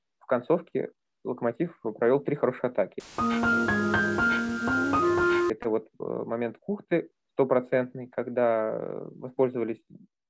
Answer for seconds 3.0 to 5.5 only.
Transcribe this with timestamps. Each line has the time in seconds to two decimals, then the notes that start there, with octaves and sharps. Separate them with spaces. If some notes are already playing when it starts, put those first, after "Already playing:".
3.18 A#3 D#6
3.43 F6
3.68 G#3 G#6
3.94 G6
4.18 A#3 F6
4.60 A#3
4.68 C4 F6
4.84 C#4
4.93 D#6
5.01 F4
5.18 F6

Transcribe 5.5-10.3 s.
Это вот э, момент Кухты, стопроцентный, когда э, воспользовались